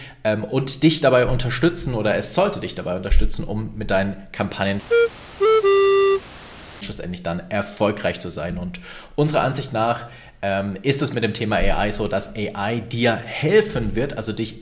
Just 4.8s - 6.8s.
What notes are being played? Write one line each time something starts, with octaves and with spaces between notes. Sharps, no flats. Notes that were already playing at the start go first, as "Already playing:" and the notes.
A#4
G4
A4
G4